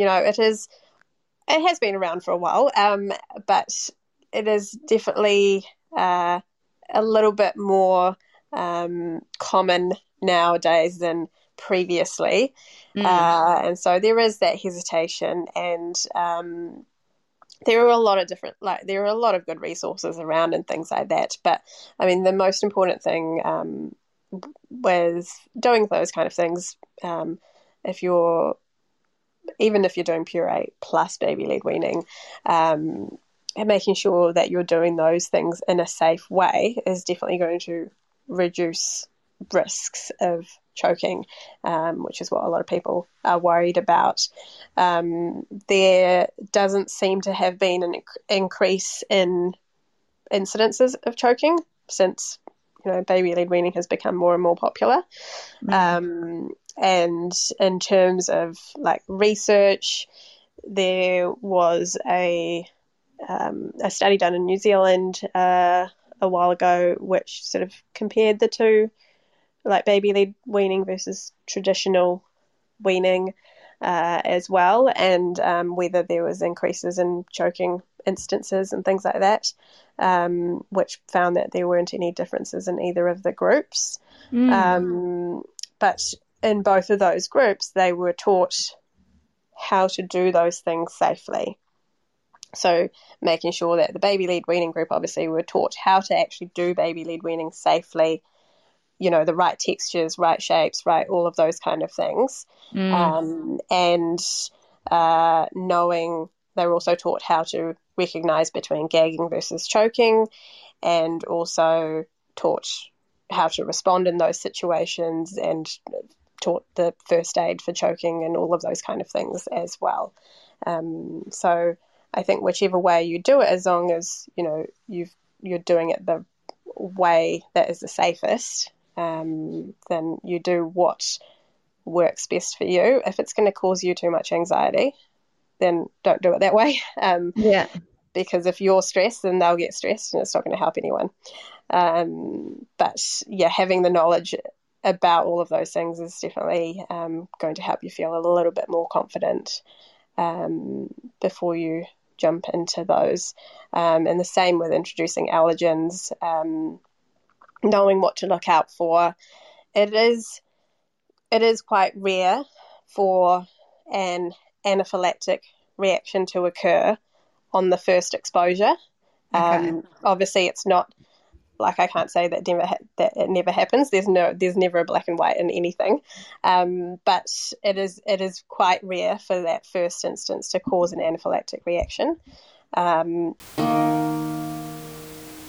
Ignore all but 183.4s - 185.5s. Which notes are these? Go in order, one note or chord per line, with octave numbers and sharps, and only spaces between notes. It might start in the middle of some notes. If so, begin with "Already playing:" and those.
D#3 A#3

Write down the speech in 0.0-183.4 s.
know, it is. It has been around for a while, um, but it is definitely uh, a little bit more um, common nowadays than previously. Mm. Uh, and so there is that hesitation and um, there are a lot of different like there are a lot of good resources around and things like that but i mean the most important thing um, with doing those kind of things um, if you're even if you're doing puree plus baby led weaning um, and making sure that you're doing those things in a safe way is definitely going to reduce risks of choking, um, which is what a lot of people are worried about. Um, there doesn't seem to have been an inc- increase in incidences of choking since you know baby led weaning has become more and more popular. Mm. Um, and in terms of like research, there was a um, a study done in New Zealand uh, a while ago, which sort of compared the two like baby led weaning versus traditional weaning uh, as well, and um, whether there was increases in choking instances and things like that, um, which found that there weren't any differences in either of the groups. Mm. Um, but in both of those groups, they were taught how to do those things safely. So, making sure that the baby led weaning group obviously were taught how to actually do baby led weaning safely you know the right textures, right shapes, right all of those kind of things, mm. um, and uh, knowing they were also taught how to recognize between gagging versus choking, and also taught how to respond in those situations and taught the first aid for choking and all of those kind of things as well. Um, so I think whichever way you do it, as long as you know you've you're doing it the way that is the safest, um, then you do what works best for you. If it's going to cause you too much anxiety, then don't do it that way. Um, yeah. Because if you're stressed, then they'll get stressed and it's not going to help anyone. Um, but yeah, having the knowledge about all of those things is definitely um, going to help you feel a little bit more confident um, before you jump into those. Um, and the same with introducing allergens. Knowing what to look out for. It is it is quite rare for an anaphylactic reaction to occur on the first exposure. Okay. Um, obviously, it's not like I can't say that never ha- that it never happens. There's no there's never a black and white in anything, um, but it is it is quite rare for that first instance to cause an anaphylactic reaction. Um,